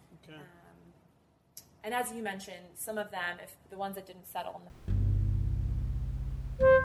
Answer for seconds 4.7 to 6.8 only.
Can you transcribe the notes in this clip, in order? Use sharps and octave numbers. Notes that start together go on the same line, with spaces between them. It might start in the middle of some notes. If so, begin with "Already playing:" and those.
G1 C2
F2 D3 C5